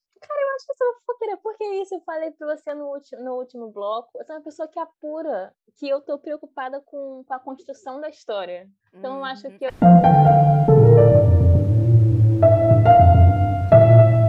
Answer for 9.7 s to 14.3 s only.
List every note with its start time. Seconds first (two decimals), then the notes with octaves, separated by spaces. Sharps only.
9.82 F3 F5
9.96 E3
10.04 G5
10.11 D3
10.25 F5
10.68 C#3 A4
10.77 A2
10.83 A#2 A#4
10.97 A2 D5
11.12 G2
11.27 F2
11.41 F2
11.55 G2
11.70 A2
11.84 A#2
11.98 A2
12.11 G2
12.21 A2
12.42 G2 E5
12.57 A2
12.71 G2
12.86 F5
13.00 F2
13.14 F2
13.29 G2
13.72 A2 E5
13.86 A#2
14.01 A2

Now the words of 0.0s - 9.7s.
cara, eu acho que eu sou fofoqueira. Porque é isso, eu falei pra você no último, no último bloco. Eu sou uma pessoa que apura que eu tô preocupada com, com a construção da história. Então, eu acho que eu.